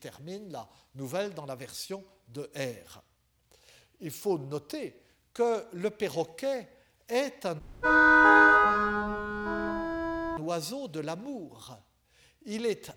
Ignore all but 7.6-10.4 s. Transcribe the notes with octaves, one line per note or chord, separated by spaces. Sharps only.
D#4 B4
G#4
G#3
G#3
E4